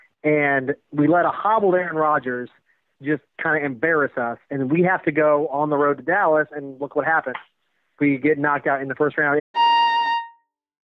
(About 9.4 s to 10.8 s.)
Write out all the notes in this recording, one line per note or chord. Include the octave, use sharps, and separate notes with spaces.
A#5